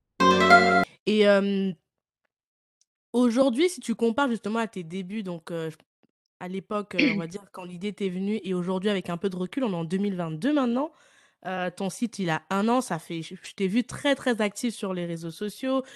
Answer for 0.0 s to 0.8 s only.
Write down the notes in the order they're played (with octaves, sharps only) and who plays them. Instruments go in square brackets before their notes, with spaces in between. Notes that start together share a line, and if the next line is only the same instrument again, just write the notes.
[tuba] F#2 [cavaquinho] C5
[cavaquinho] D5
E5
F5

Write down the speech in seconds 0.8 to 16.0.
Et euh, aujourd'hui, si tu compares justement à tes débuts, donc euh, à l'époque, euh, on va dire quand l'idée t'est venue, et aujourd'hui avec un peu de recul, on est en 2022 maintenant. Euh, ton site, il a un an, ça fait. Je je t'ai vu très très actif sur les réseaux sociaux.